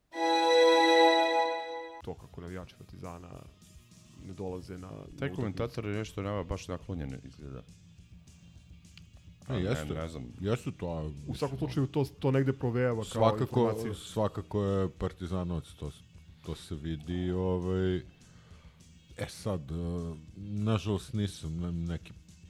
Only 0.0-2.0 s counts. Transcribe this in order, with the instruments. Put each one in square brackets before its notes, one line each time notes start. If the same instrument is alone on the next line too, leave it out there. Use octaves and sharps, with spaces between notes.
[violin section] E4 B4 G#5 B6